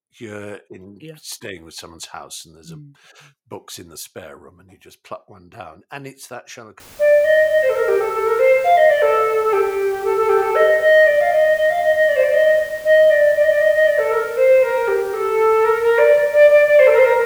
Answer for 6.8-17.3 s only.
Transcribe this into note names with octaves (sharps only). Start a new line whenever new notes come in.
D5
D#5
D#5
C5
A4
A#4
G4
A4
A4
A#4
C5
F5
D#5
D5
A4
A4
G4
A4
A4
G4
A4
D#5
D#5
D5
F5
D#5
D#5
F5
D#5
D#5
D5
C5
D5
D#5
D#5
D5
D5
D#5
D5
D#5
D#5
D5
A4
A#4
C5
A#4
G4
A4
A#4
A#4
D5
D5
D5
D5
C5
A4
A#4
C5
A#4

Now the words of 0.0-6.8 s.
you're in Yeah. staying with someone's house and there's a Mm. books in the spare room and you just pluck one down and it's that Sherlock